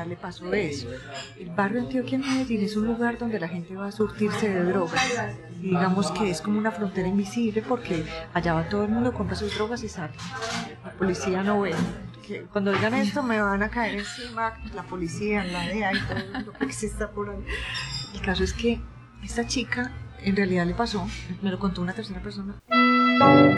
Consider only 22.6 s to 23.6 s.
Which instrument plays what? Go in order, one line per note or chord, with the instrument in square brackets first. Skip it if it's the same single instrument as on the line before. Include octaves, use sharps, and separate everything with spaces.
[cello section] B3 [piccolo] E5
[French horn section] G2 D3 [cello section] B2 [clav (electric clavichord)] C#4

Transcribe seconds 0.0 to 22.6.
le pasó eso. El barrio Antioquia en Medellín es un lugar donde la gente va a surtirse de drogas. Y digamos que es como una frontera invisible porque allá va todo el mundo, compra sus drogas y sale. La policía no ve. Cuando digan esto me van a caer encima la policía, la DEA y todo lo que exista por ahí. El caso es que esta chica en realidad le pasó, me lo contó una tercera persona,